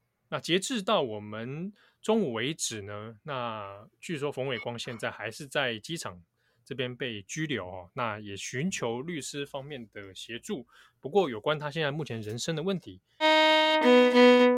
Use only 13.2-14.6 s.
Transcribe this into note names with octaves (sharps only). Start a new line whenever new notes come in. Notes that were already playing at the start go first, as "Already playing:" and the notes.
Already playing: D#4
B3
B3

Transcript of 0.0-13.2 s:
那截至到我们中午为止呢，那据说冯伟光现在还是在机场这边被拘留哦。那也寻求律师方面的协助，不过有关他现在目前人身的问题，